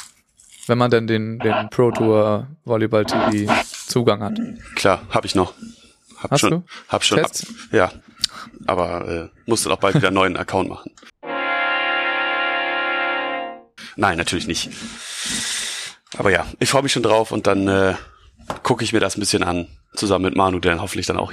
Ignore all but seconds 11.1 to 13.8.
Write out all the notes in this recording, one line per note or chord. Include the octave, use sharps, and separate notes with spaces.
D#3 A#3 C4 C#4 F4